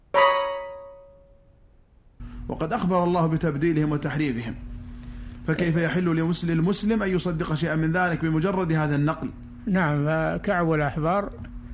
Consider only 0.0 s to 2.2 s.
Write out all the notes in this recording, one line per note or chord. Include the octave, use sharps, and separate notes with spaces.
C#5 A#5 B5 D#6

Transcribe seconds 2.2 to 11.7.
وقد أخبر الله بتبديلهم وتحريفهم. فكيف يحل للمسلم أن يصدق شيئا من ذلك بمجرد هذا النقل؟ نعم كعب الأحبار